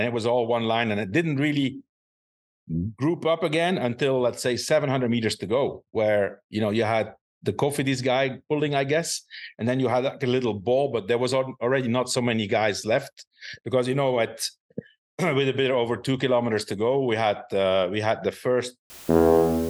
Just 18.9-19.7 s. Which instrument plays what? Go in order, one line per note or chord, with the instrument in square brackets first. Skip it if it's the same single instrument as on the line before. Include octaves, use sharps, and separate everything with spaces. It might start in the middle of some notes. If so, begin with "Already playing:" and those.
[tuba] E2